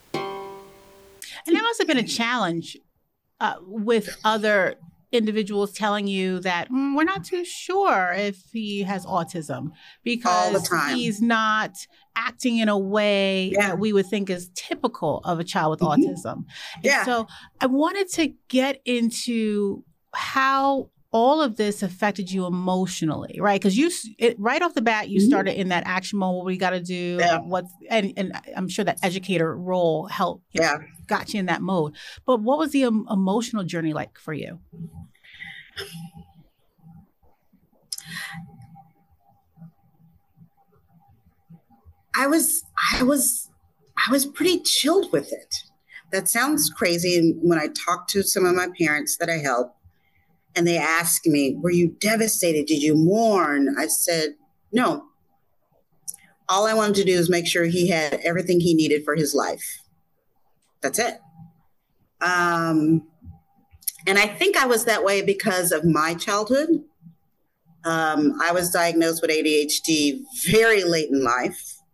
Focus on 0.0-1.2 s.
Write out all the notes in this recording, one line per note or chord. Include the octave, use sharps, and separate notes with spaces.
G3 C6 C#6